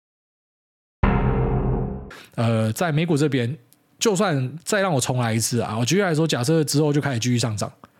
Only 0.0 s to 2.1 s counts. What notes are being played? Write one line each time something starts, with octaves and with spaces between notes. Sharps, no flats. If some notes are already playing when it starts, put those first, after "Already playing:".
E1 C2